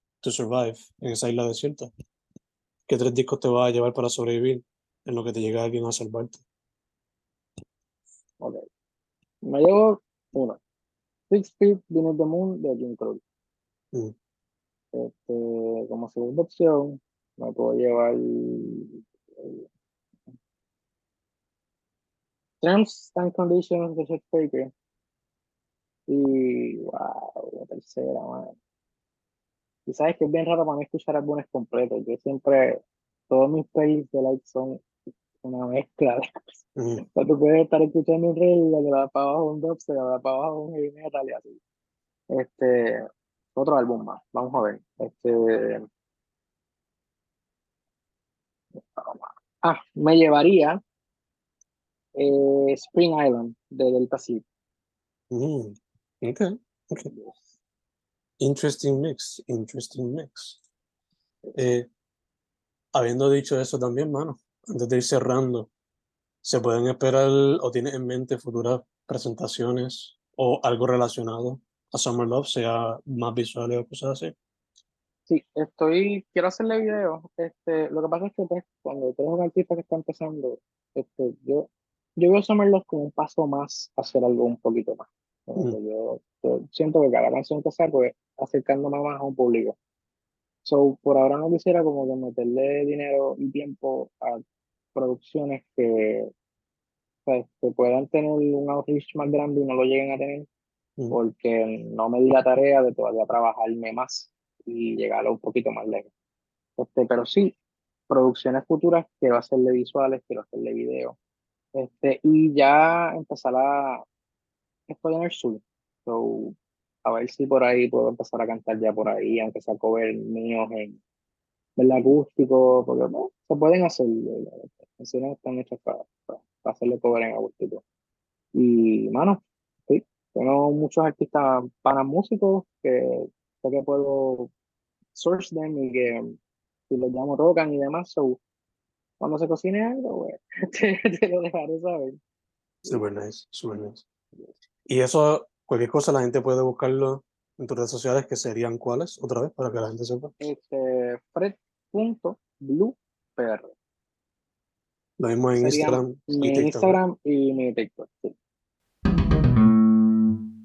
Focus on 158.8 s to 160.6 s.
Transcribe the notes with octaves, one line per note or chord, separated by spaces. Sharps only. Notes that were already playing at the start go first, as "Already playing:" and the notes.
E3
E3
D#3
B2
A2